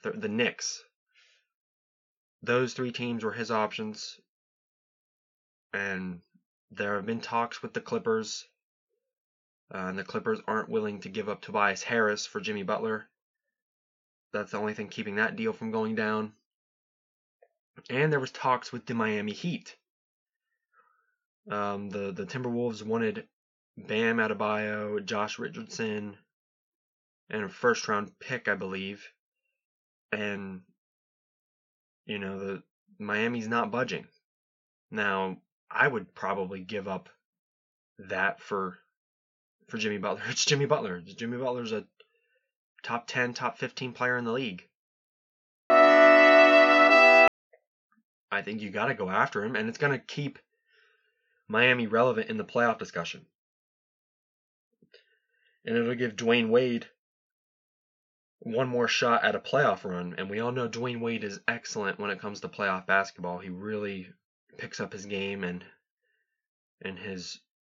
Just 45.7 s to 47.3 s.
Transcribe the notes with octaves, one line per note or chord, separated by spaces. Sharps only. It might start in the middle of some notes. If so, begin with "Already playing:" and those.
Already playing: B3 D4 F#4 E5
B3 E4 G4 E5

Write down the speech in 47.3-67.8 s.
I think you got to go after him, and it's going to keep Miami relevant in the playoff discussion. And it'll give Dwyane Wade one more shot at a playoff run. And we all know Dwyane Wade is excellent when it comes to playoff basketball. He really picks up his game and and his